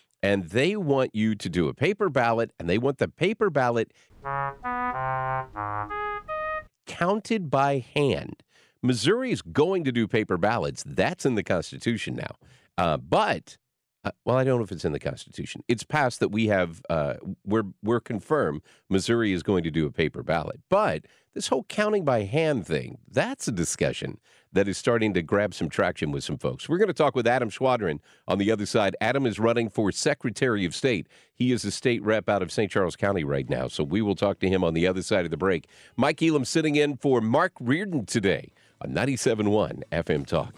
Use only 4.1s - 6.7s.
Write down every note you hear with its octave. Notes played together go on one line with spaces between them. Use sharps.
C#3
B3
C3
G#2
G#4
D#5